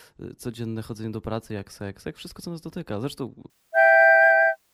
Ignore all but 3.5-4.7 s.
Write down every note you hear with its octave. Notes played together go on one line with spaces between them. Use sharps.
E5 G5 G6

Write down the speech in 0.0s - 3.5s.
codzienne chodzenie do pracy, jak seks, jak wszystko, co nas dotyka. Zresztą